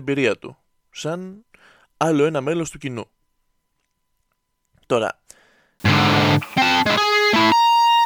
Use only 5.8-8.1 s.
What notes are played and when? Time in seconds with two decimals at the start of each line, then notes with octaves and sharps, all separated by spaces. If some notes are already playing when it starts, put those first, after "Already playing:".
5.85 G#2 D3
6.57 C4 A5
6.86 G#3 E4
6.97 G#4
7.34 A3 E4
7.52 A#5